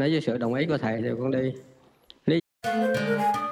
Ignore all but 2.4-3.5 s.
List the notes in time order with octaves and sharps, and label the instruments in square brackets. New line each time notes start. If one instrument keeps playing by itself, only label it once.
[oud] A3 B3 [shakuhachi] F5
[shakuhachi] C5
[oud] D3 G#3
[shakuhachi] A#4
G#5
[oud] D4 [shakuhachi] D#6